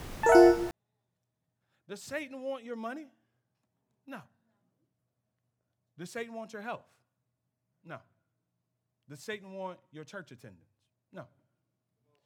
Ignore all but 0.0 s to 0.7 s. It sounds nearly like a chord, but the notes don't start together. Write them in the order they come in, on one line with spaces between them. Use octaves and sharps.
A5 A#4 E5 F#5 F4